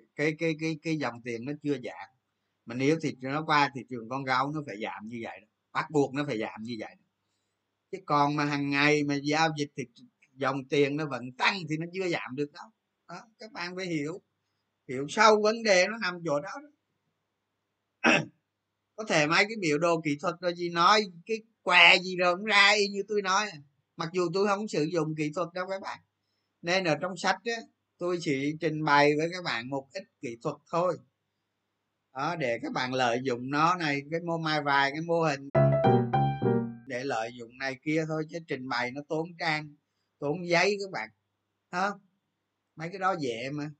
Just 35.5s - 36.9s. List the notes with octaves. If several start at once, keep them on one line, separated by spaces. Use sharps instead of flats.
C#2 E5
E5
B2 G3 A#3 G5
C#2 G5
B2 G3 A#3